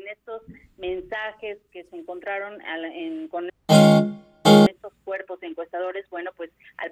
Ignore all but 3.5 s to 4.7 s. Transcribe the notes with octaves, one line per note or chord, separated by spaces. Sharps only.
D#3 G#3 C#4 F4
D#3 G#3 C#4 F4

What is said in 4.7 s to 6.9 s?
estos cuerpos encuestadores, bueno, pues al